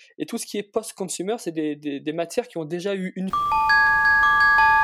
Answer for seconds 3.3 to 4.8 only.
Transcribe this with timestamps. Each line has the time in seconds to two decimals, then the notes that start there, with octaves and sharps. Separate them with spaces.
3.33 D6
3.52 A5
3.69 G#6
3.87 G#6
4.05 G#6
4.23 D6
4.40 G#6
4.58 A5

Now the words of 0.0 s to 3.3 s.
Et tout ce qui est post-consumer, c'est des, des, matières qui ont déjà eu une